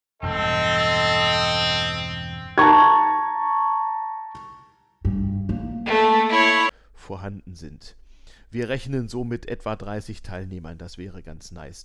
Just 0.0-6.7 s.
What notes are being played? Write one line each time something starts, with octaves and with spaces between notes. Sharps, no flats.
E1 G2 C4 A4 D#5
A5 A#5 C#6 G#6
G2
A#3
A3
E4 C#5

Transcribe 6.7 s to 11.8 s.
vorhanden sind. Wir rechnen so mit etwa 30 Teilnehmern, das wäre ganz nice.